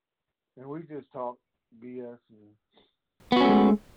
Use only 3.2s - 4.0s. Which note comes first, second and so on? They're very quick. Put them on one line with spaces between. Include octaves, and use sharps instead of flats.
B3 F#4 C#4 A3 G#3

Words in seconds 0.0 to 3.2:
And we just talked BS and